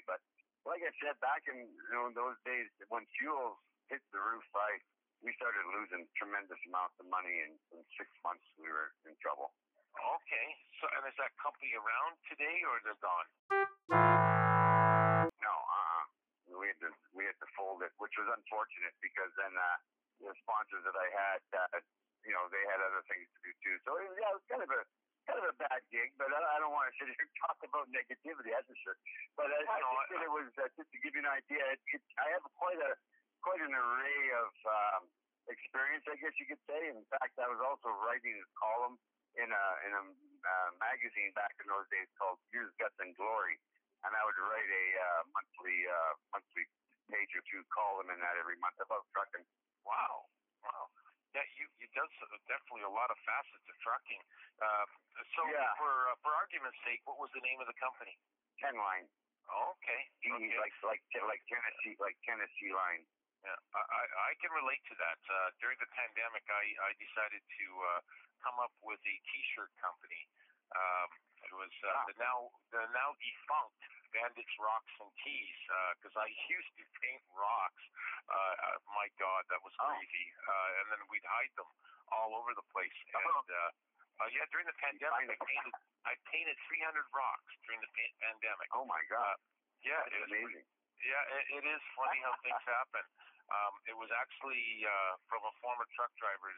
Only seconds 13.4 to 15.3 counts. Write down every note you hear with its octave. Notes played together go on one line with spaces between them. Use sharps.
G4
A2 E3 F4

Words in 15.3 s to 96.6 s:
No, uh, we had to we had to fold it, which was unfortunate because then uh, the sponsors that I had, uh, you know, they had other things to do too. So it yeah, it was kind of a kind of a bad gig, but I, I don't want to sit here and talk about negativity. That's for sure. But I, I No, think that it was uh, just to give you an idea. It, it, I have quite a quite an array of um, experience, I guess you could say. In fact, I was also writing a column in a in a uh, magazine back in those days called Years, Guts, and Glory, and I would write a uh, monthly uh, monthly page or two column in that every month about trucking. Wow. Wow. Yeah, you uh, definitely a lot of facets of trucking. Uh, so, Yeah. for uh, for argument's sake, what was the name of the company? Ten line, Okay. T- okay. like like like Tennessee like Tennessee line. Yeah, I, I can relate to that. Uh, during the pandemic, I, I decided to uh, come up with a T-shirt company. Um, it was uh, Ah. the now the now defunct Bandits Rocks and Tees because I used to paint rocks. Uh, uh, my God, that was Oh. crazy. Uh, and then we'd hide them all over the place. And uh, uh, yeah, during the pandemic, I painted I painted 300 rocks during the pa- pandemic. Oh my God, Yeah, that's it was amazing. yeah, it, it is funny how things happen. Um, it was actually uh, from a former truck driver.